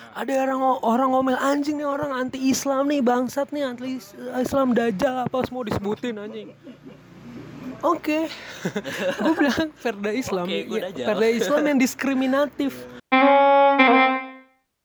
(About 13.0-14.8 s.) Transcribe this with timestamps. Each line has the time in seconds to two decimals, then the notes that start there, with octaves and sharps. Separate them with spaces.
13.12 C4
13.22 C#4
13.79 C4
13.88 A#3
13.93 C4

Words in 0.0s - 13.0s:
Ada orang orang ngomel anjing nih orang anti Islam nih bangsat nih anti is- Islam dajal apa semua disebutin anjing. Oke, gue bilang perda Islam, gua ya, perda Islam yang diskriminatif.